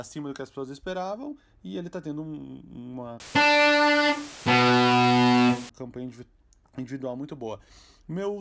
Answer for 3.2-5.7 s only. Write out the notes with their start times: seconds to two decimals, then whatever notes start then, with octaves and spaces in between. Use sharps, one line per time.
3.36 D4
4.47 B2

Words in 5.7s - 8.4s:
campanha individual muito boa. Meu